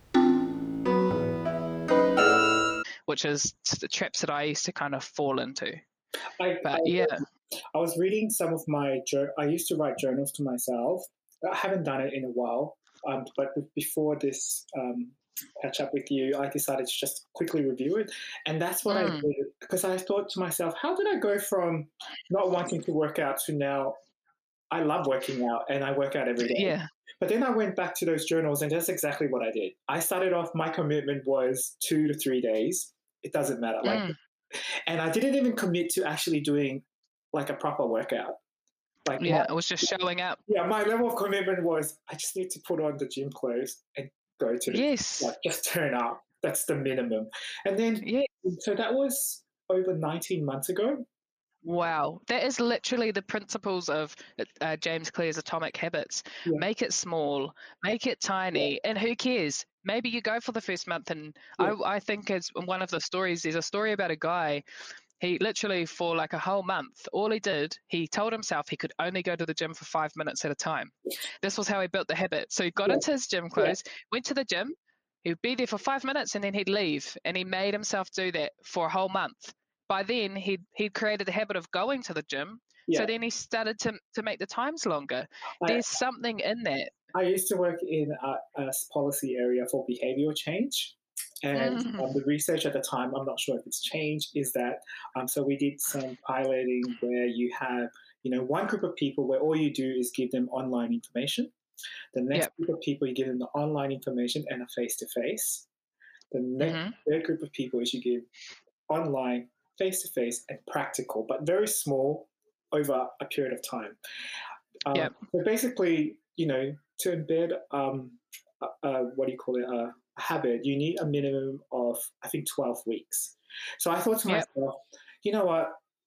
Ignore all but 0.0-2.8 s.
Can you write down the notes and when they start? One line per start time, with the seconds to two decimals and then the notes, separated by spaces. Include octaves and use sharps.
0.14 A1 C4 D4 F4
0.85 F#3 B3
1.11 E2 G#2
1.45 E4
1.88 F#1 D#4 B4 D#6 F#6 C7
2.17 A2 G#4 D5 F#5 E6 F6